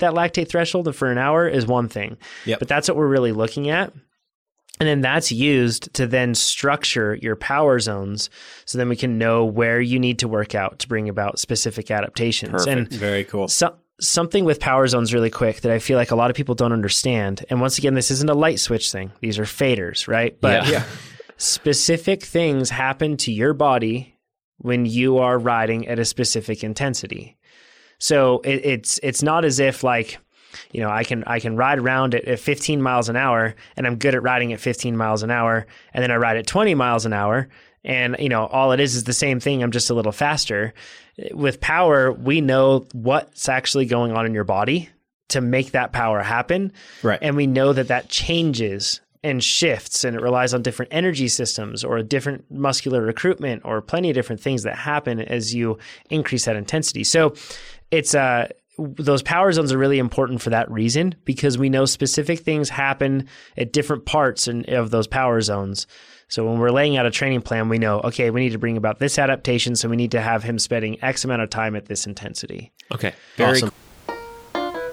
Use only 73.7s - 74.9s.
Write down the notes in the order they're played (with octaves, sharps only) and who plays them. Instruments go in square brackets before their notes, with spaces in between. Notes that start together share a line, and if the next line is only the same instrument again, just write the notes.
[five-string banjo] A#4
[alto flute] D4 [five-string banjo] F4
[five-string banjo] E4 [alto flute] B4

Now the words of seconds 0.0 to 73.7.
that lactate threshold for an hour is one thing, Yep. but that's what we're really looking at. And then that's used to then structure your power zones so then we can know where you need to work out to bring about specific adaptations. And Very cool. so, something with power zones really quick that I feel like a lot of people don't understand. And once again, this isn't a light switch thing. These are faders, right? But Yeah. specific things happen to your body when you are riding at a specific intensity. So it, it's it's not as if like you know I can I can ride around at, at 15 miles an hour and I'm good at riding at 15 miles an hour and then I ride at 20 miles an hour and you know all it is is the same thing I'm just a little faster. With power, we know what's actually going on in your body to make that power happen. Right. And we know that that changes and shifts and it relies on different energy systems or different muscular recruitment or plenty of different things that happen as you increase that intensity. So it's uh those power zones are really important for that reason because we know specific things happen at different parts in, of those power zones. So when we're laying out a training plan, we know, okay, we need to bring about this adaptation. So we need to have him spending X amount of time at this intensity. Okay. Very Awesome.